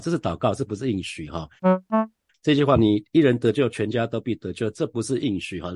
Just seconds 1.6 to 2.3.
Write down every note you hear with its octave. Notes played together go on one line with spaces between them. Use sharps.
F#3
A3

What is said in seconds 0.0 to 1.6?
这是祷告，这不是应许哈。